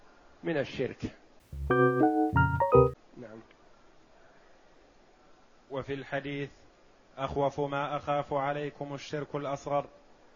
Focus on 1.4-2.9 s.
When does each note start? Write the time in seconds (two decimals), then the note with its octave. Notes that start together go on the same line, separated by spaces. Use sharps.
1.53 C#2
1.70 C3 C4 F#4 B4 D6 G6
2.01 D#4 A4 F#5
2.33 F2 A#2 C#3 A#5 F6
2.60 C#5 A#5
2.72 D2 C3 G4 A#4 B4 D#6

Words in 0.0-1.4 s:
من الشرك.